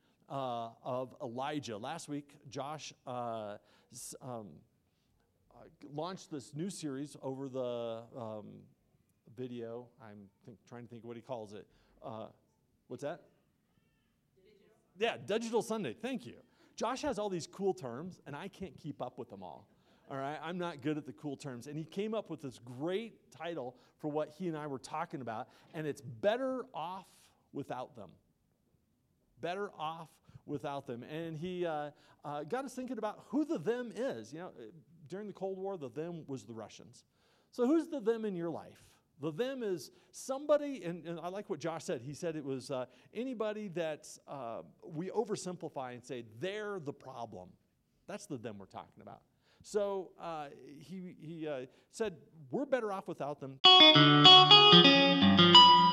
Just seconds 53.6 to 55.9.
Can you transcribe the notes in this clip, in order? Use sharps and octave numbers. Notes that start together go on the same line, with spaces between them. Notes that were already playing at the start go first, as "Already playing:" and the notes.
F#4
D#4
D3
F#4
G#4
F3
C#4
G2
F3
B5